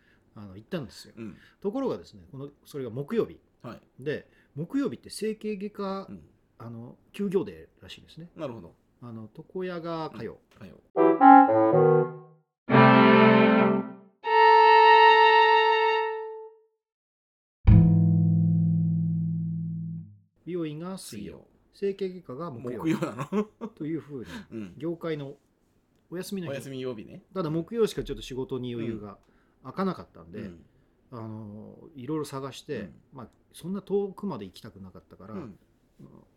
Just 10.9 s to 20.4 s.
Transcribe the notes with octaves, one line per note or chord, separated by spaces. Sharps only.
E3 F#3 E4 G4
C4 C#4
A2
B2 D#3
C3 G3 A3
A4 A#5
G#2 E3